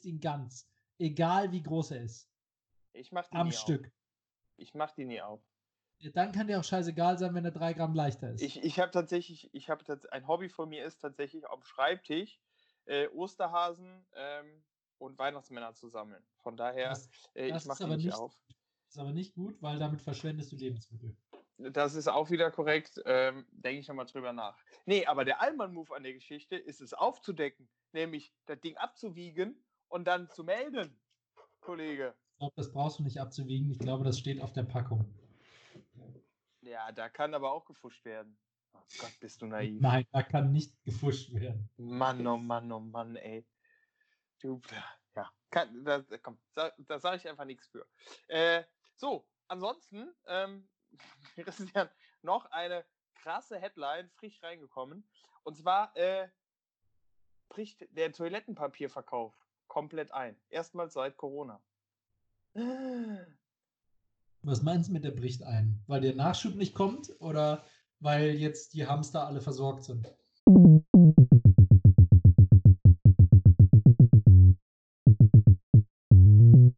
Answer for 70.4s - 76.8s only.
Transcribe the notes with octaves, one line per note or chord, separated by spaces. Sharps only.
F#3
F3
D#3
F3
D#3
B2
A#2
F#2
F#2
F#2
F#2
F2
F2
F2
F#2
F#2
F#2
F2
F#2
F2
F#2
F2
F#2
G#2
A#2
A#2
G#2
F#2
G#2
G#2
G#2
F#2
G#2
F#2
G#2
A#2
B2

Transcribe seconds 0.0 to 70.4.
ihn ganz. Egal wie groß er ist. Ich mach den Am Stück. Auf. Ich mach die nie auf. Ja, dann kann der auch scheißegal sein, wenn er drei Gramm leichter ist. Ich, ich habe tatsächlich, ich habe ein Hobby von mir ist tatsächlich auf dem Schreibtisch äh, Osterhasen ähm, und Weihnachtsmänner zu sammeln. Von daher, das, äh, ich mache die nicht, nicht auf. Ist aber nicht gut, weil damit verschwendest du Lebensmittel. Das ist auch wieder korrekt. Ähm, Denke ich nochmal drüber nach. Nee, aber der Allmann-Move an der Geschichte ist es aufzudecken, nämlich das Ding abzuwiegen und dann zu melden, Kollege. Ich glaube, das brauchst du nicht abzuwiegen. Ich glaube, das steht auf der Packung. Ja, da kann aber auch gefuscht werden. Oh Gott, bist du naiv. Nein, da kann nicht gefuscht werden. Mann, oh Mann, oh Mann, ey. Du, ja, kann, da, komm, da, da sage ich einfach nichts für. Äh, so, ansonsten, ähm, Christian, noch eine krasse Headline, frisch reingekommen. Und zwar äh, bricht der Toilettenpapierverkauf komplett ein. Erstmals seit Corona. Was meinst du mit der bricht ein? Weil der Nachschub nicht kommt oder weil jetzt die Hamster alle versorgt sind?